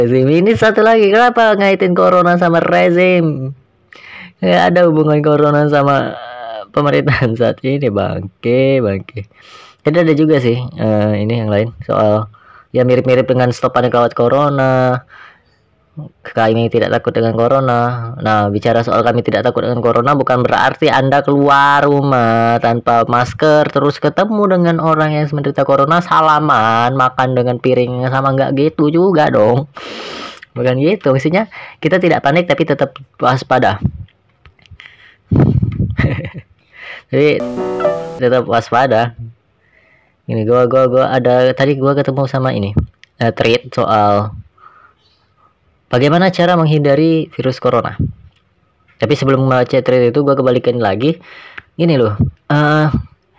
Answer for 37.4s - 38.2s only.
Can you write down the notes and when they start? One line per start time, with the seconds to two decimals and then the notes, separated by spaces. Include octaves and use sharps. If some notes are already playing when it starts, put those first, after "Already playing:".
Already playing: B2 D5
37.57 F#3 B3 D4
37.80 E5
37.84 E3 D5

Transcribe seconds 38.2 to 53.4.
tetap waspada. Ini gua gua gua ada tadi gua ketemu sama ini. Uh, tweet soal Bagaimana cara menghindari virus corona? Tapi sebelum membaca thread itu gue kebalikin lagi. Ini loh, uh,